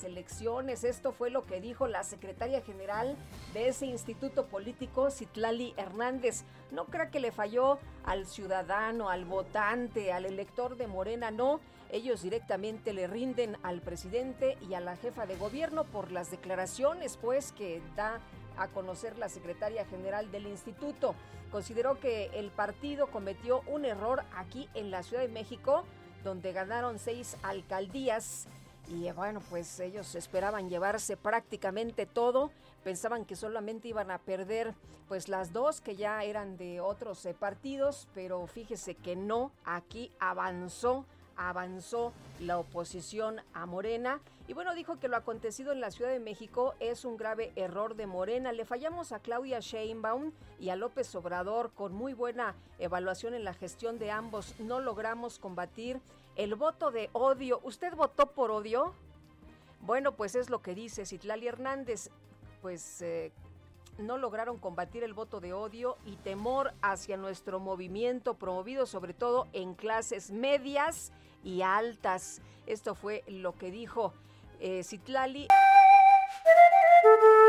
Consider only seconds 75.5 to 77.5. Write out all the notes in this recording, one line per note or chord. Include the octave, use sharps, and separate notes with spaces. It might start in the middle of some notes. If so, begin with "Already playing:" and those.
Already playing: G5
E5
F5
G5
E5
F5
A4
A4